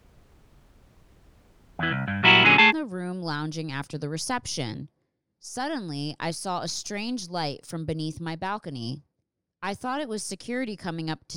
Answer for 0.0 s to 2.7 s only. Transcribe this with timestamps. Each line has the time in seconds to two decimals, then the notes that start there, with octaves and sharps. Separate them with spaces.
1.79 E2 E3
1.91 C2
2.08 G2
2.23 A#2 F#3 G3 E4 F#4 A#4
2.44 A#2 D3 F#3 G#3 C#4
2.58 A3 G#4 A5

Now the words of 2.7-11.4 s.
the room lounging after the reception. Suddenly, I saw a strange light from beneath my balcony. I thought it was security coming up to